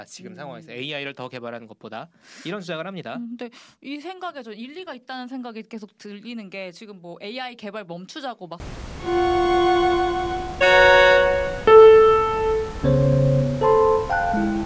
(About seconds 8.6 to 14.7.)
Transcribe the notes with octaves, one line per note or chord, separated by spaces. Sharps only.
F4 F#5 C#6
F#4 B4 C#5 A#5
A4
B1 C#3 B3 C5 C#5
A4 C5 A5 B5 C6
F5 G5 A5 F#6
G#3 E4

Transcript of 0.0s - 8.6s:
지금 음. 상황에서 AI를 더 개발하는 것보다 이런 주장을 합니다. 음, 근데 이 생각에 좀 일리가 있다는 생각이 계속 들리는 게 지금 뭐 AI 개발 멈추자고 막